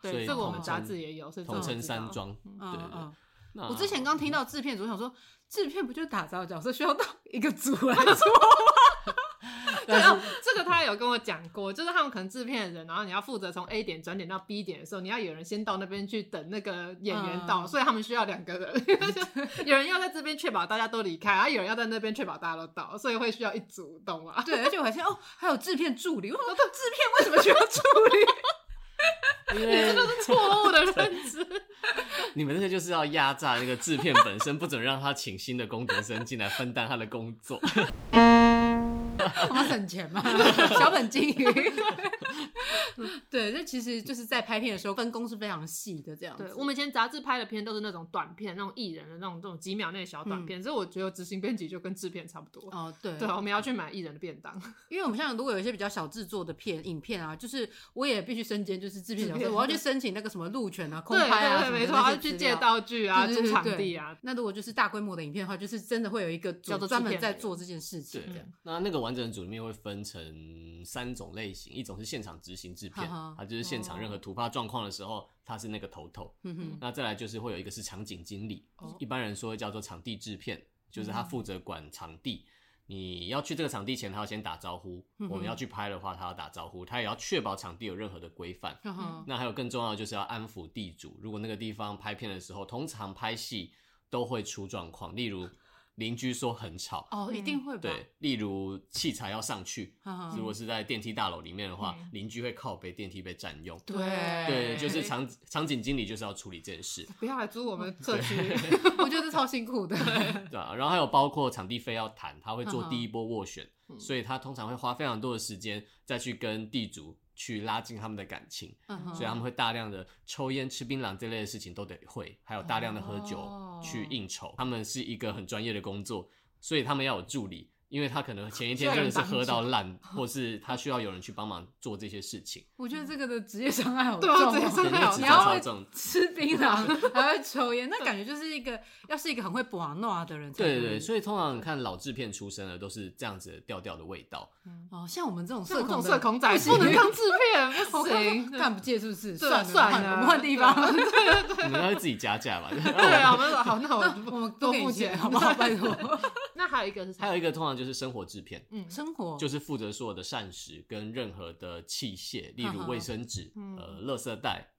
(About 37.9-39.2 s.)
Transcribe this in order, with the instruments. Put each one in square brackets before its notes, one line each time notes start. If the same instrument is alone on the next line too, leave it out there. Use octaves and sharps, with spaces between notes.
[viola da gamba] A#3